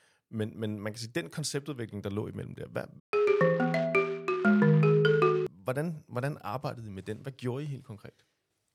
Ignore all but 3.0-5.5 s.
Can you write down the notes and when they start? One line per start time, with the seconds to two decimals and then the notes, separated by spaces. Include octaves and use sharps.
3.13 G#4
3.27 G4
3.41 E3
3.60 B3
3.74 E5
3.95 G4
4.28 F#4
4.45 G#3
4.62 D#3
4.83 G#4
5.05 A4
5.22 F#4